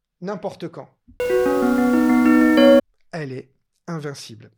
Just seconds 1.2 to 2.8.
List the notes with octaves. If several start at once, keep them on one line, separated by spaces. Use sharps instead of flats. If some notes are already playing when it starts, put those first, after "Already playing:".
Already playing: B4
F#4
C#4
B3
B3
D#4
B3
D#4
D#4
B3 C#5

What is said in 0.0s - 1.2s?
n'importe quand,